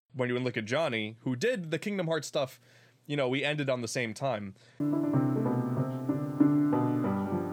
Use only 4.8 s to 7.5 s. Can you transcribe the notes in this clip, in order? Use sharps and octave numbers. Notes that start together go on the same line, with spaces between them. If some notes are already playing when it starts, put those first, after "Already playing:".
Already playing: D3 E3 D4 E4
E3 E4
D4
C3 C4
A3
B2 B3
C3 C4
D3 D4
D3 D4
B2 B3
G2 G3
G3
F3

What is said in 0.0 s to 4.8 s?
When you look at Johnny, who did the Kingdom Hearts stuff, you know, we ended on the same time.